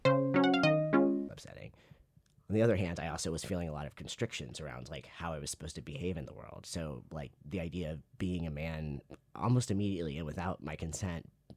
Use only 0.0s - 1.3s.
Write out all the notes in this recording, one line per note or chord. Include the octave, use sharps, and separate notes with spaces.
C#3 C5
F#3 C#4
F#5
F5
D#3 D#5
G#3 C#4 F4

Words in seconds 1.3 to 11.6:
upsetting. On the other hand, I also was feeling a lot of constrictions around like how I was supposed to behave in the world. So like the idea of being a man almost immediately and without my consent,